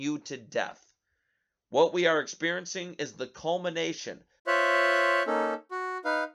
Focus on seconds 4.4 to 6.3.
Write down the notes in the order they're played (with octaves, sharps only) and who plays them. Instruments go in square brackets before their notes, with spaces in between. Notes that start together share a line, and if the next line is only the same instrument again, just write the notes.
[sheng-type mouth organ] F4 C5 C#5 E5 F#6
A#3 C#4 D#4 A4
F#4
D#4 B4 F5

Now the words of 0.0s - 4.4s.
you to death. What we are experiencing is the culmination